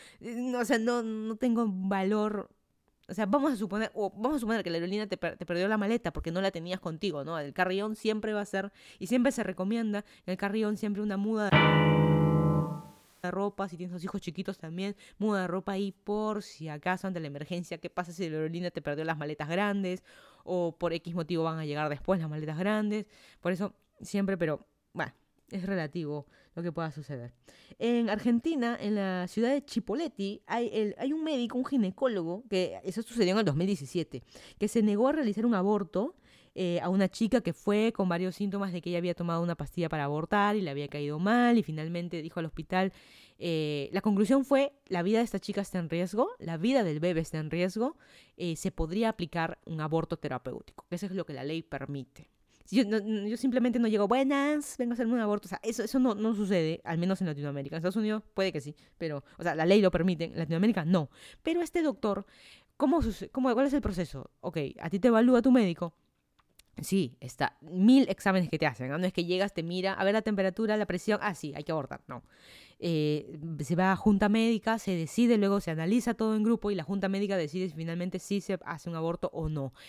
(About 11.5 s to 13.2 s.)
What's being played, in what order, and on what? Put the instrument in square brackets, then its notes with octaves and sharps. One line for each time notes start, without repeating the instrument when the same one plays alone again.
[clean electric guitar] F2 D3 D#3 G#3 B4 D5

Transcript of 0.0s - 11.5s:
No, o sea, no, no tengo valor o sea, vamos a suponer, o vamos a suponer que la aerolínea te, per te, perdió la maleta porque no la tenías contigo, ¿no? El carrión siempre va a ser, y siempre se recomienda, el carrión siempre una muda